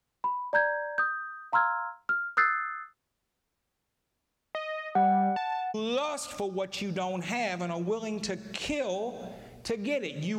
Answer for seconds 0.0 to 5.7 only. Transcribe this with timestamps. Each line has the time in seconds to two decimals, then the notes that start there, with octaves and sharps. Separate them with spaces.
0.24 B5
0.53 D5 A#5 G6 G#6
0.98 D#6 G6
1.52 F5 A#5 C6 E6 F6 G#6
2.09 F6
2.37 D#6 E6 F#6 G6 A6 C7
4.55 D#5
4.95 G3 F#5
5.36 A5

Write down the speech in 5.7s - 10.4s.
lust for what you don't have and are willing to kill to get it. You